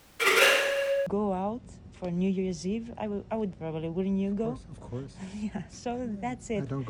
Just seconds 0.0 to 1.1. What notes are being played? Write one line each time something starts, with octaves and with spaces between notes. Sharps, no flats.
A#4
G4
A4
A#4
C#5